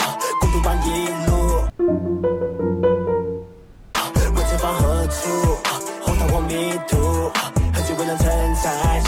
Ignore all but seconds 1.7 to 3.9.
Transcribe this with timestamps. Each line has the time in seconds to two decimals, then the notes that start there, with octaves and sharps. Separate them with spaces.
1.79 F4
1.88 F#2 F3 D#4
2.05 F4
2.24 B4
2.41 B4
2.59 F#2 F3 A#4
2.83 B4
3.07 A#4